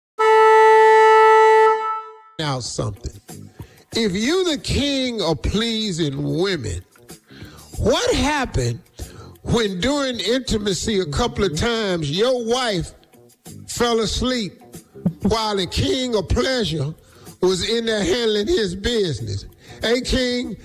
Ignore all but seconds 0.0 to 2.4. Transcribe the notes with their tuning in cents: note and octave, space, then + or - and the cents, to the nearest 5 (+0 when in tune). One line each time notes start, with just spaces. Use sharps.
A4 +0 B5 -15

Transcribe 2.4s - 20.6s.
out something. If you the king of pleasing women, what happened when during intimacy a couple of times your wife fell asleep while the king of pleasure was in there handling his business. Hey, King,